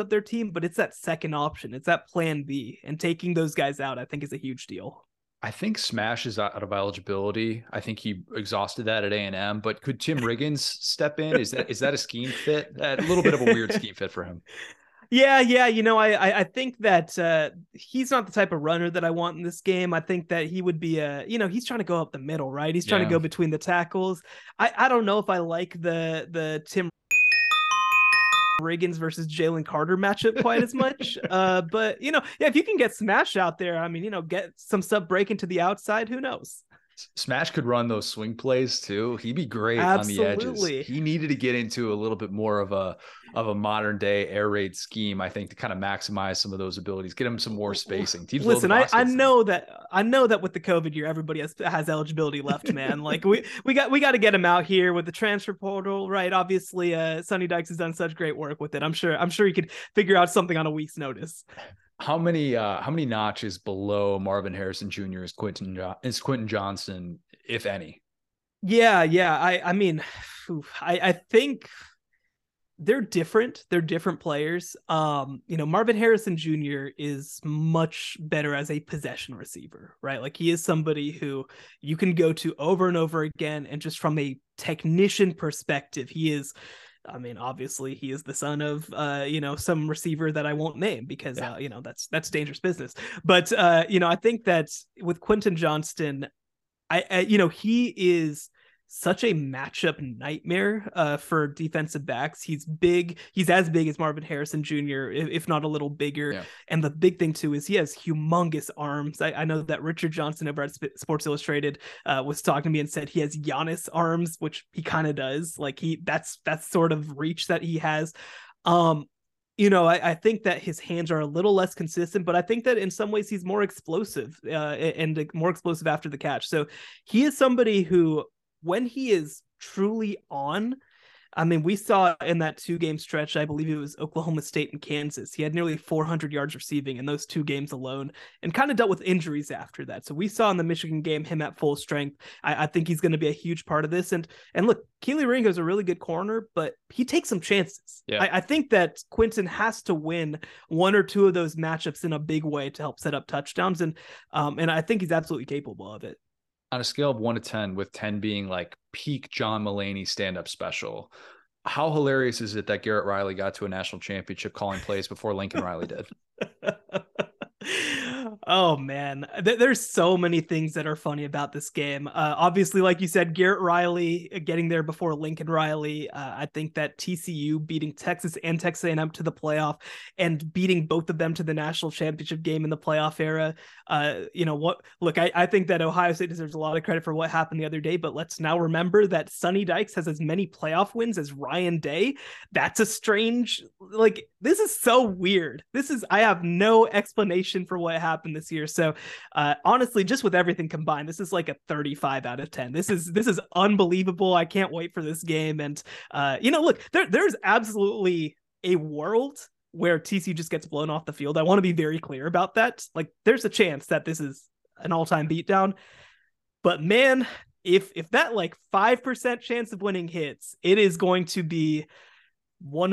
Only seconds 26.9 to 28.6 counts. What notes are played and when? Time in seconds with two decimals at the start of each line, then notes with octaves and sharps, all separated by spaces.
27.11 D#7
27.32 A#6
27.51 D#6
27.71 C6
27.92 D#7
28.13 A#6
28.33 D#6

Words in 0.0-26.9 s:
of their team, but it's that second option. It's that plan B and taking those guys out, I think, is a huge deal. I think Smash is out of eligibility. I think he exhausted that at A and M. But could Tim Riggins step in? Is that is that a scheme fit? A little bit of a weird scheme fit for him. Yeah, yeah. You know, I I think that uh, he's not the type of runner that I want in this game. I think that he would be a, you know, he's trying to go up the middle, right? He's trying yeah. to go between the tackles. I I don't know if I like the the Tim